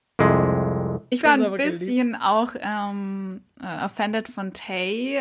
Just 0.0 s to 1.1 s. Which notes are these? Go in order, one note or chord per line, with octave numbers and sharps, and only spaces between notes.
C2 F2 C3 G#3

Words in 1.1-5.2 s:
Ich war ein einfach geliebt. bisschen auch ähm, äh, offended von Tay.